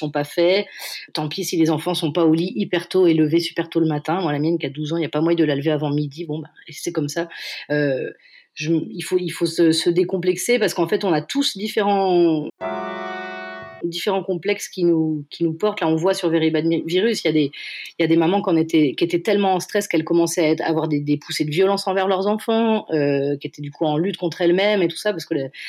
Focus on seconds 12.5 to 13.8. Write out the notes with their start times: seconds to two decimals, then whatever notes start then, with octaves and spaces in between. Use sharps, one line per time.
12.61 F#3 G#3 F4 F#4 E5 D6